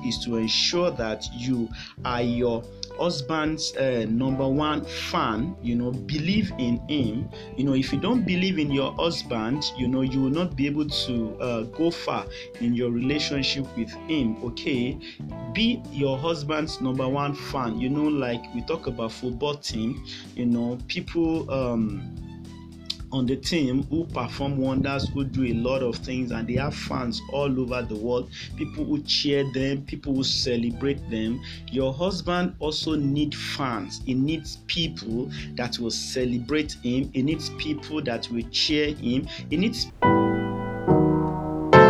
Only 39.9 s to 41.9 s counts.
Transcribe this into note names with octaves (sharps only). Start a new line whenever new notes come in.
A2 G3 B3 B4
D#2 D#3 F#3
B2 F#3 A3 A4 C5